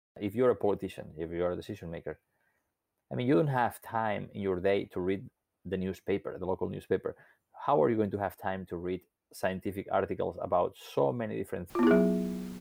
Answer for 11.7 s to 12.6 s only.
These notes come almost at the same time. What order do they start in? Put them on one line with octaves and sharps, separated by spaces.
F4 B3 E4 G#4 F#3